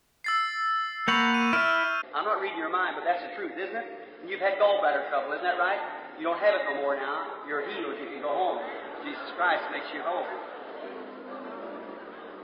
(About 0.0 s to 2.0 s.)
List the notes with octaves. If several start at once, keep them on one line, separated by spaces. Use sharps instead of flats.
E6 A6 C7
A#3 F#5 B5 C#6 G6 F7
D#7
E4 E5 F6